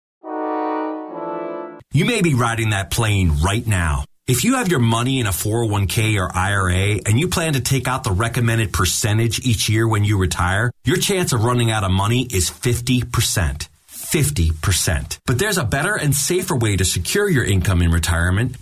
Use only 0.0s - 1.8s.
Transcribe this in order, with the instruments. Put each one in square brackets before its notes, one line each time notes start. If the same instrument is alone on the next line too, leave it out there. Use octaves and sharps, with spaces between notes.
[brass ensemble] D#4 F#4 G4 A4 B4 D5
E3 F3 A3 D4 E4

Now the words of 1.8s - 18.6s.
You may be riding that plane right now. If you have your money in a 401k or IRA and you plan to take out the recommended percentage each year when you retire, your chance of running out of money is 50%. 50%. But there's a better and safer way to secure your income in retirement.